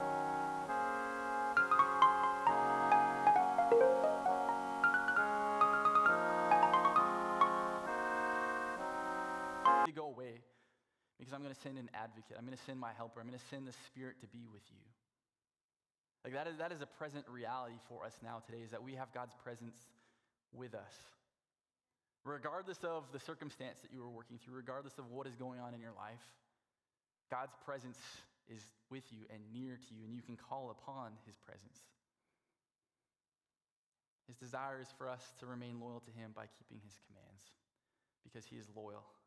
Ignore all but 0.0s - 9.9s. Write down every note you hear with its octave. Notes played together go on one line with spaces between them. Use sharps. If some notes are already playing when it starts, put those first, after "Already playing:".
Already playing: D#3 F#3 C#4
A#3 C#4 G#4 C5
F#3 C#4 G#4 C5 F6
D#6
C#6
C6
C6
C#3 F#3 A#3 D#4 G#4 A#5
G#5
G#5
F#3 A#3 C#4 F#5
F5
A#4
C5
D#5
F#3 A#3 C#4 F#5
A#5
F6
F#6
F#6
G#3 C#4 G#4 C#5 F6
D#6
F6
D#6
D#6
F3 A#3 D#4 F6
G#5
A#5
C6
C#6
F3 G#3 C4 F4 D#6
C#6
A#3 D#4 F#4 C5
F#3 C4 D#4
A#3 C#4 F4 G#4 C5 C6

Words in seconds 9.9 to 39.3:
to go away because I'm going to send an advocate. I'm going to send my helper. I'm going to send the Spirit to be with you. Like that is, that is a present reality for us now today, is that we have God's presence with us. Regardless of the circumstance that you are working through, regardless of what is going on in your life, God's presence is with you and near to you, and you can call upon his presence. His desire is for us to remain loyal to him by keeping his commands, because he is loyal